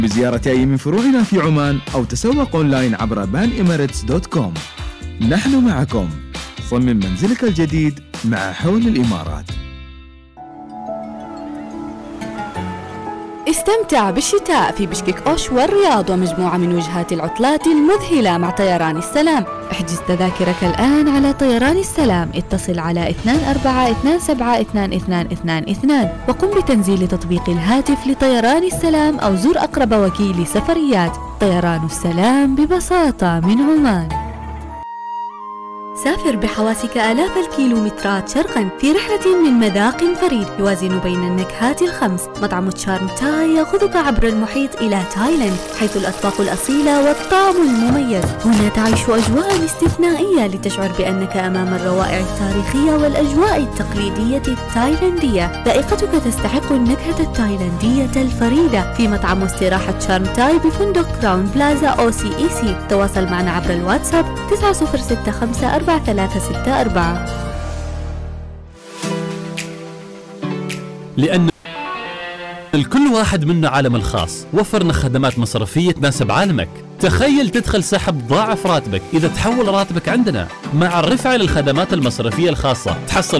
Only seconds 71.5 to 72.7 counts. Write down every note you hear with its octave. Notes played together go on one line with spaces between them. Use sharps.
E3
D4
F#4
A#3
F3